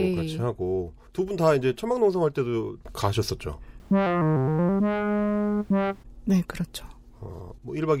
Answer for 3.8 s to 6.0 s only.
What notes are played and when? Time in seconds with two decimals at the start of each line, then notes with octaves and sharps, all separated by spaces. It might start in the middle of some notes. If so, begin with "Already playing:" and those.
3.91 G3
4.06 F3
4.21 D#3
4.36 C3
4.47 D#3
4.59 F3
4.69 G3
4.80 G#3
5.70 G3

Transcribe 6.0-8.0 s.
네, 그렇죠. 어, 뭐 1박